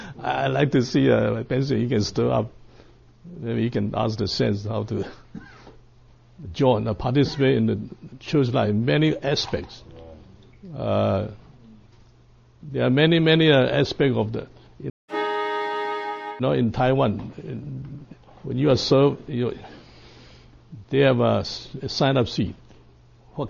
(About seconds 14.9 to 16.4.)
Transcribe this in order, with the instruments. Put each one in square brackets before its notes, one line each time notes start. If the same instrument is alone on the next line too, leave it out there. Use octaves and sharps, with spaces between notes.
[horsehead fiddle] D#4 G#4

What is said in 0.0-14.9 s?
I like to see uh, Benson. You can stir up. Maybe you can ask the saints how to join, uh, participate in the church life in many aspects. Uh, there are many, many uh, aspects of the, you